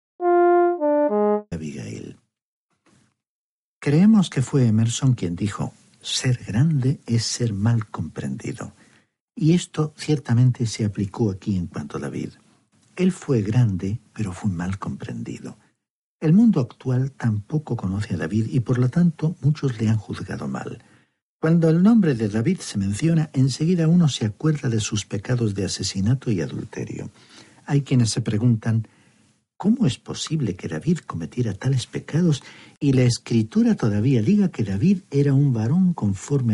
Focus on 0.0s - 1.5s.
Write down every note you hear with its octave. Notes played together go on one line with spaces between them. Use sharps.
F4
D4
G#3